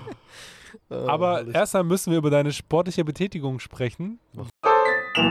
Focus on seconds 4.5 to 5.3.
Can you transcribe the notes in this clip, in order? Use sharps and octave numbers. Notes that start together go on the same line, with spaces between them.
A4 C5 C#5 D6 D#6
A6 B6
B1 A#2 E3 E7 F7